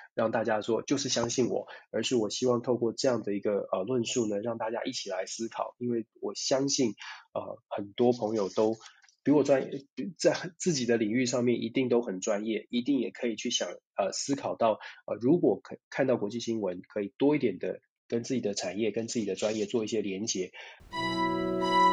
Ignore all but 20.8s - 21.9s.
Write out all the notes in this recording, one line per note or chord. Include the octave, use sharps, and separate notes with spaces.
B2 F#3 E4 B5
B5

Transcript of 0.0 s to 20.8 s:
让大家说就是相信我，而是我希望透过这样的一个呃论述呢，让大家一起来思考，因为我相信呃很多朋友都。比我专业，在自己的领域上面一定都很专业，一定也可以去想呃思考到呃如果可看到国际新闻，可以多一点的跟自己的产业跟自己的专业做一些连接，